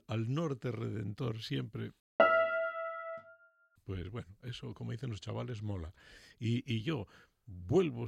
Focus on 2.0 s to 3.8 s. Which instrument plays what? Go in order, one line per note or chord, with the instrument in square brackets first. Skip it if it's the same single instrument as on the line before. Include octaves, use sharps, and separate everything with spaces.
[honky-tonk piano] E5 F6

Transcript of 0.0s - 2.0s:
al norte redentor siempre,